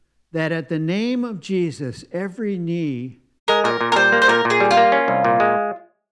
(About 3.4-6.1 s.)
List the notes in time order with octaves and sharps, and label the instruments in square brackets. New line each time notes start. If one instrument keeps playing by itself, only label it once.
[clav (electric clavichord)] G#3 [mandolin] A#4
[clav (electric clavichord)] A#2 [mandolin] A#4
[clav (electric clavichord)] A#2
[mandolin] A#4
[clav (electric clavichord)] G3 [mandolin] C5
[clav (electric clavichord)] A#3
[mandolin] C5
[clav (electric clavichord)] A#2 [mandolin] A#4
[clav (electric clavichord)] A#2
[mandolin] G#4
[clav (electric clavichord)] G3
[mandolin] F4
[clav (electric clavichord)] A#3
C#4
C2
A#2
G#3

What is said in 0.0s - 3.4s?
that at the name of Jesus every knee